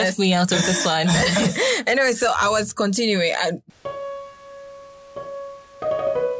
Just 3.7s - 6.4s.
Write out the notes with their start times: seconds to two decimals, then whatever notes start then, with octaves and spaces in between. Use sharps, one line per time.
3.85 C#5
5.16 C#5
5.82 D#5
5.91 C#5
5.99 D#5
6.07 C#5
6.15 B4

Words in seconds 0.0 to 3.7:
left me out of this one. anyway, so I was continuing, uh,